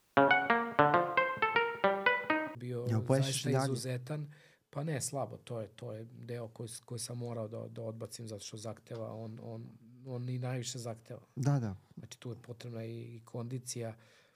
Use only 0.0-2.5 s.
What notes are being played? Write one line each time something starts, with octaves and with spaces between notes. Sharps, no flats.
C#3
F#5
A#3
D3
F3
C5
A4
A#4
G3
B4
D#4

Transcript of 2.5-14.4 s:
bio plešeš zaista dalje? izuzetan. Pa ne, slabo, to je, to je deo koji, koji sam morao da, da odbacim zato što zahteva, on, on, on i najviše zahteva. Da, da. Znači tu je potrebna i, i kondicija,